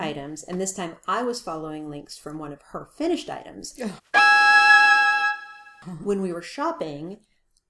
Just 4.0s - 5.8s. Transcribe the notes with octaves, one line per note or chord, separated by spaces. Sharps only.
G#5 E6 G#6